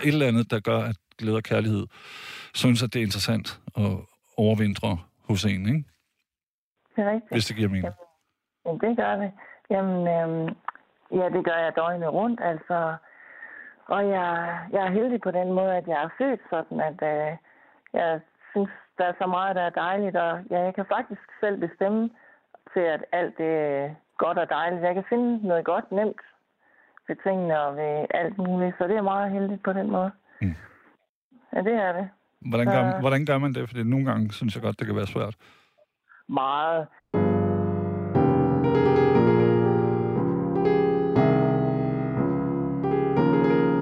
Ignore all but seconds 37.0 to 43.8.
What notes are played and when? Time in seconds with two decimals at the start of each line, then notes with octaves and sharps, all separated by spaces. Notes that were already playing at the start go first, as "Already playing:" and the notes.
37.14 G1 G2 F3 G#4
38.15 F1 D#2 C#3 G4
38.64 A#4
38.75 G#4
38.85 G4
38.96 G#4
39.15 A#1 A#2 F3 A#4
39.27 G#4
39.40 A#4
39.65 G4
40.15 C#2 C#3 F3
40.55 G4
40.65 G#4
41.16 C2 C3 D#3 G#4
42.17 C#2 C#3 F3
42.83 G4
42.91 G#4
43.16 D#2 C#3 F3 A#4
43.33 G#4
43.44 G#4
43.50 A#4